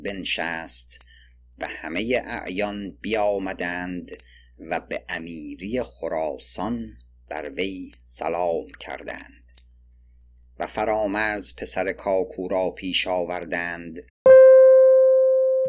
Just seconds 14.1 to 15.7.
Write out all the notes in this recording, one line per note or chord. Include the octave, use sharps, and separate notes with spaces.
C5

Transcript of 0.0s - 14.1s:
بنشست و همه اعیان بیامدند و به امیری خراسان بر وی سلام کردند. و فرامرز پسر کاکو را پیش آوردند